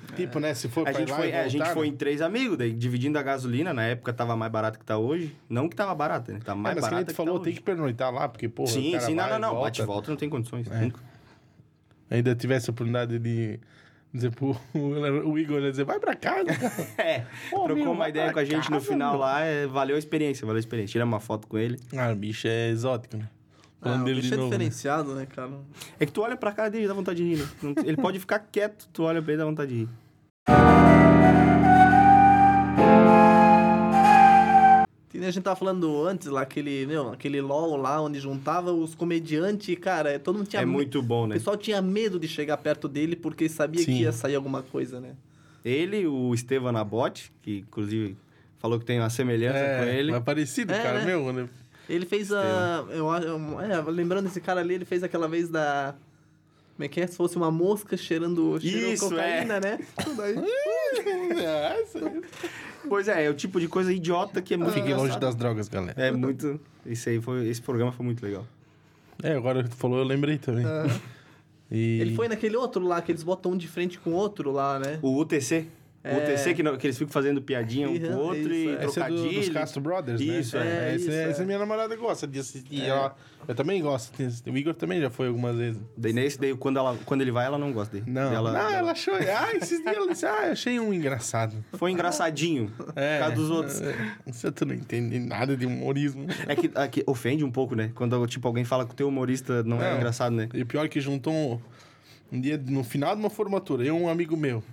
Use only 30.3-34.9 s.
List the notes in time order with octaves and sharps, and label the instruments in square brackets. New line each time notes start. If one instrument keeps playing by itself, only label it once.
[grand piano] E2 B2 G3 A#3 D4 [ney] F#5
[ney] F5
E5
F#5
F5
G5
F#5
G5
[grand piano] F3 A3 C4 [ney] G#5
[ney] G#5
G5
G#5
G5
G5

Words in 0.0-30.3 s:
é... Tipo, né? Se for A pra gente, lá foi, é, a gente voltar, foi né? em três amigos, daí dividindo a gasolina. Na época tava mais barato que tá hoje. Não que tava barata, né? Tá É, mais mas que nem barata tu que falou, tá tem hoje. que pernoitar lá, porque, porra, Sim, sim, não, não, não. volta. Bate e volta não tem condições. É. Nunca. Ainda tivesse a oportunidade de dizer pro o Igor, né, dizer, vai pra casa, cara. É, Pô, trocou meu, uma ideia com a gente no casa, final meu. lá, é, valeu a experiência, valeu a experiência. Tiramos uma foto com ele. Ah, o bicho é exótico, né? Ah, Falando o dele de é novo. né? diferenciado, né, cara? É que tu olha pra cara dele e dá vontade de rir, né? Ele pode ficar quieto, tu olha pra ele e dá vontade de rir.